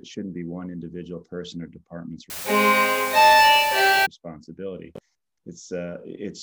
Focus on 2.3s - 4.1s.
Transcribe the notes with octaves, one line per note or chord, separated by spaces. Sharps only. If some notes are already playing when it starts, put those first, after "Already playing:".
G#3 C4
D#5 A5
D5
G4 E5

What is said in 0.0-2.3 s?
it shouldn't be one individual person or department's